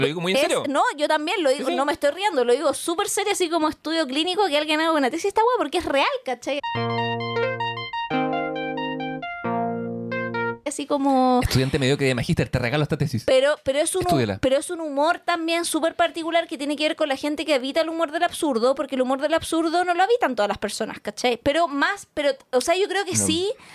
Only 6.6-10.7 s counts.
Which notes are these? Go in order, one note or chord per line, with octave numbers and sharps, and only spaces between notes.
A#5
A#2 A#3 C6
C6
A#5
C6
A#4
C5
A#5
C6
A#5
D#3 C4 G5
F5
G5
A#5
G5
F5
A#2 F3 A#3
C5
A#4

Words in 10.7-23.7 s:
Así como. Como... Estudiante mediocre de magíster, te regalo esta tesis. Pero, pero, es un, Estúdiala. pero es un humor también súper particular que tiene que ver con la gente que habita el humor del absurdo, porque el humor del absurdo no lo habitan todas las personas, ¿cachai? Pero más, pero, o sea, yo creo que No. sí,